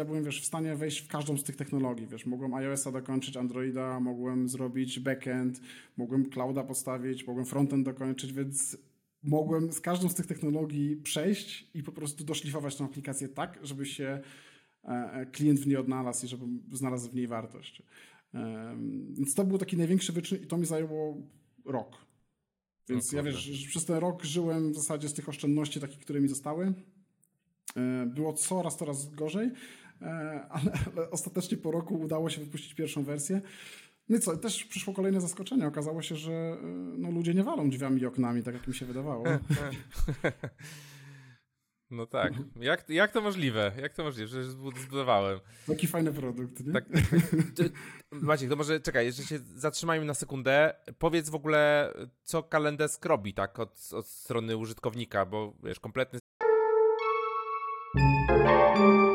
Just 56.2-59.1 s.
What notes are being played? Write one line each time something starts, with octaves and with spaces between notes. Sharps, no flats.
A4 A#4
C#6 E6
B1 C#3 A5 D#7
A3 F4 G#4 C5 G#5
D5 G5 A5 A#5 C6 C#6
G#3 G4 D6 D7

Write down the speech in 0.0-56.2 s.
byłem, wiesz, w stanie wejść w każdą z tych technologii, wiesz, mogłem iOS-a dokończyć, Androida, mogłem zrobić backend, mogłem clouda postawić, mogłem frontend dokończyć, więc mogłem z każdą z tych technologii przejść i po prostu doszlifować tę aplikację tak, żeby się e, e, klient w niej odnalazł i żeby znalazł w niej wartość. Więc to był taki największy wyczyn i to mi zajęło rok. Więc ja wiesz, przez ten rok żyłem w zasadzie z tych oszczędności takich, które mi zostały. E, było coraz, coraz gorzej, ale, ale ostatecznie po roku udało się wypuścić pierwszą wersję. No i co, też przyszło kolejne zaskoczenie. Okazało się, że y, no, ludzie nie walą drzwiami i oknami, tak jak mi się wydawało. No tak. Jak, jak to możliwe? Jak to możliwe? Przecież zbudowałem. Taki fajny produkt, nie? Tak. Maciek, to może czekaj, jeszcze się zatrzymajmy na sekundę. Powiedz w ogóle, co Kalendesk robi tak od, od strony użytkownika, bo wiesz, kompletny